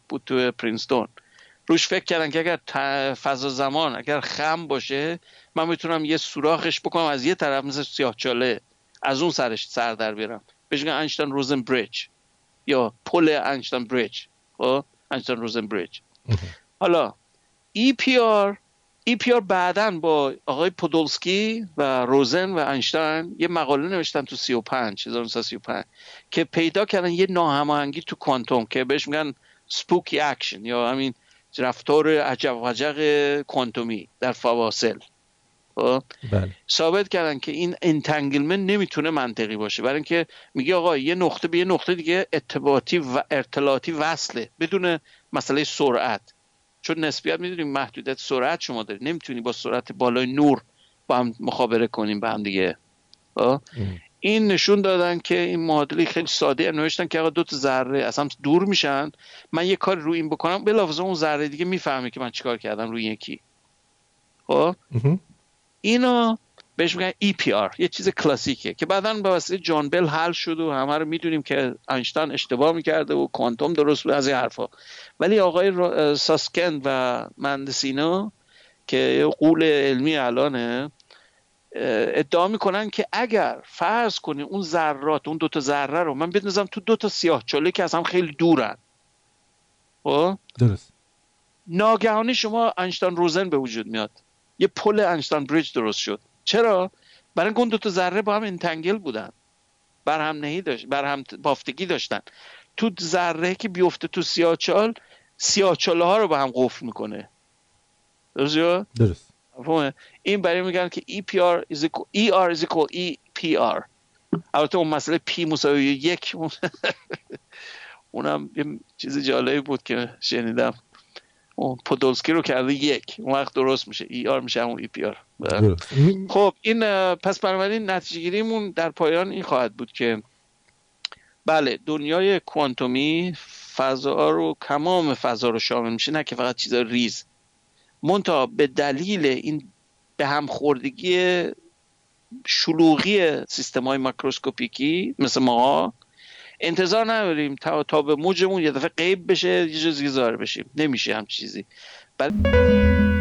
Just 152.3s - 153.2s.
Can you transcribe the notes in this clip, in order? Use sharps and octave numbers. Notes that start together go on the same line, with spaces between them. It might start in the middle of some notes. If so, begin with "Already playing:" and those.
Already playing: G#3
E2
C#5
E2 B4
G#3
E2
G#3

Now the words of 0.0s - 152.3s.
بود تو پرینستون. روش فکر کردن که اگر فضا زمان اگر خم باشه من می‌تونم یه سوراخش بکنم از یه طرف مثل سیاه چاله. از اون سرش سر در بیارم. بهش میگن اینشتین روزن bridge یا پل اینشتین bridge خب اینشتین روزن bridge حالا ای پی آر ای پی آر بعدا با آقای پودولسکی و روزن و اینشتین یه مقاله نوشتن تو 35 1935 که پیدا کردن یه ناهماهنگی تو کوانتوم که بهش میگن spooky action یا همین رفتار عجب وجق کوانتومی در فواصل خب؟ بله. ثابت کردن که این entanglement نمی‌تونه منطقی باشه برای اینکه میگه آقا یه نقطه به یه نقطه دیگه ارتباطی و ارتباطی وصله بدون مسئله سرعت چون نسبیت می‌دونیم محدودیت سرعت شما داری. نمی‌تونی با سرعت بالای نور با هم مخابره کنیم به هم دیگه؟ این نشون دادن که این معادله خیلی ساده. نوشتن که آقا دو تا ذره اصلا دور میشن. من یه کار روی این بکنم. بلافاصله اون ذره دیگه می‌فهمه که من چیکار کردم روی یکی. خب؟ اینو بهش میگن EPR یه چیز کلاسیکه که بعدا به واسطه جان بل حل شد و همه رو می‌دونیم که اینشتین اشتباه می‌کرده و کوانتوم درست بود از این حرفا. ولی آقای ساسکن و مندسینو که قول علمی الانه ادعا می‌کنن که اگر فرض کنیم اون ذرات اون دوتا ذره رو من بندازم تو دوتا سیاه چاله که از هم خیلی دورن. خب؟ درست. ناگهانی شما انشتان روزن به وجود میاد. یه پل انشتان بریج درست شد. چرا؟ برای اون دوتا ذره با هم انتنگل بودن. بر هم نهی داشت بر هم بافتگی داشتن. تو ذره که بیفته تو سیاچال سیاچاله ها رو با هم قفل می‌کنه. درست. درست این برای میگن که EPR is equal, ER is equal EPR البته اون مسئله P مساوی یک اونم یه چیز جالبی بود که شنیدم. پودولسکی رو کرده یک اون وقت درست میشه ای آر میشه همون ای پی آر. خب این پس بنابراین نتیجه گیریمون در پایان این خواهد بود که بله دنیای کوانتومی فضا رو تمام فضا رو شامل میشه نه که فقط چیزا ریز. منتها به دلیل این به هم خوردگی شلوغی سیستم های ماکروسکوپیکی مثل ما انتظار نداریم تا, تا به موجمون یه دفعه قیب بشه یه جز ظاهر بشیم. نمیشه هم چیزی. برای